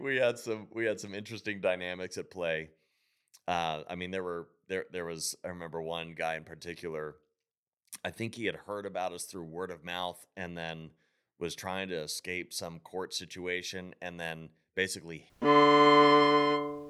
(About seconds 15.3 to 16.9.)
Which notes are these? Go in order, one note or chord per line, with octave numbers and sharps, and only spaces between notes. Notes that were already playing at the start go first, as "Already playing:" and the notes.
D3 C6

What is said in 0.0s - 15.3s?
we had some we had some interesting dynamics at play uh i mean there were there there was i remember one guy in particular i think he had heard about us through word of mouth and then was trying to escape some court situation and then basically